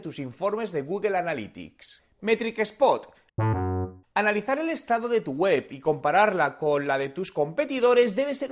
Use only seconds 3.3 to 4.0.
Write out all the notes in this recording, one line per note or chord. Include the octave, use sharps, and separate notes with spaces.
A2
F#2